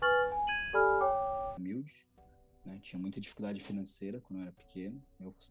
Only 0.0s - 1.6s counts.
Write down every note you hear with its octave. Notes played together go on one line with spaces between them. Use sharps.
B4 G#5 C#6 F6 A6 F#7
G#5
G#6 D#7 F#7
G4 A4 D5 G#5 B5 F6
C#5 G5 D6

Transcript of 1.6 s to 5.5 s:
humilde, né? Tinha muita dificuldade financeira quando eu era pequeno. Meus,